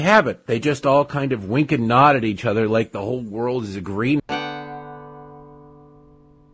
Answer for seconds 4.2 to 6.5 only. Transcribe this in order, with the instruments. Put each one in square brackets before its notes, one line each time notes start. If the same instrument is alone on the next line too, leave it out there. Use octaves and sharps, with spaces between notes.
[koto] D3 B3 F#5 G5